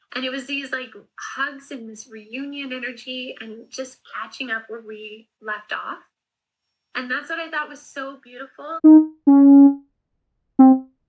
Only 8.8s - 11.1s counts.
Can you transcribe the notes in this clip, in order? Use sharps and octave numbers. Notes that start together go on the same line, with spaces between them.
D#4
C#4
C4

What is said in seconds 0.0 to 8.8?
And it was these like hugs and this reunion energy and just catching up where we left off. And that's what I thought was so beautiful.